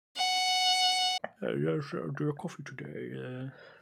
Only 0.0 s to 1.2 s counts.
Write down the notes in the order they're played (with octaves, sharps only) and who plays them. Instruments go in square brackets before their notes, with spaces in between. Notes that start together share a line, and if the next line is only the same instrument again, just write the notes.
[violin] F#5